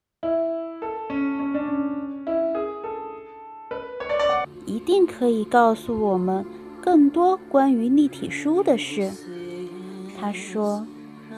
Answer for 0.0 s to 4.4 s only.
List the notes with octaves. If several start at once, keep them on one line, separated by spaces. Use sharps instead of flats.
E4
A4
C#4
C#4
D4
C#4
E4
G#4
A4
B4
C#5
D5
D5
F#5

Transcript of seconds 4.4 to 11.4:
一定可以告诉我们更多关于立体书的事。他说